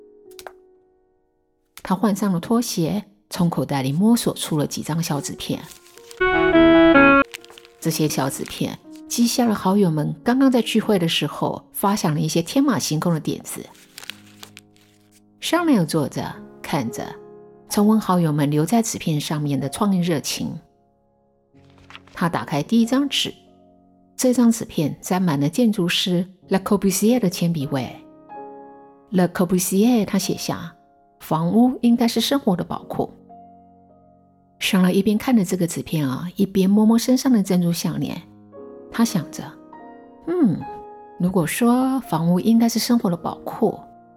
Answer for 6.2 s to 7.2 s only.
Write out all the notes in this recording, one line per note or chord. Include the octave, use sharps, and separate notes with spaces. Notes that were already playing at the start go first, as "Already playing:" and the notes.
Already playing: F#4
E3
E2 E4
E3
E2 C#4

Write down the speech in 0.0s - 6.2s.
他换上了拖鞋，从口袋里摸索出了几张小纸片。